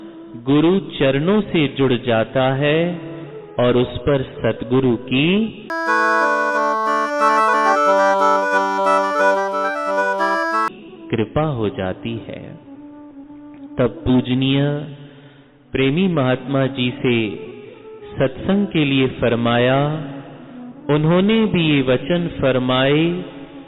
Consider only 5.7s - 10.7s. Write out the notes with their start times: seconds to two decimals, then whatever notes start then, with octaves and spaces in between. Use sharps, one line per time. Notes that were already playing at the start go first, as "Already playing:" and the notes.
Already playing: E4
5.87 A3 B4
6.21 D4
6.54 A3
6.86 D4 D5
7.20 A3 E5
7.28 D5
7.36 E5
7.47 B4
7.53 D4 D5
7.65 G4
7.75 A4
7.86 G3
7.98 G4
8.20 D4 A4
8.42 B4
8.52 G3
8.86 D4 E5
9.03 D5
9.15 A4
9.19 G3 B4
9.36 G4
9.52 D4 A4
9.64 G5
9.75 E5
9.86 G3
9.97 B4
10.19 E4 D5
10.52 A3 E5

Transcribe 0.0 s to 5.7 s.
गुरु चरणों से जुड़ जाता है और उस पर सतगुरु की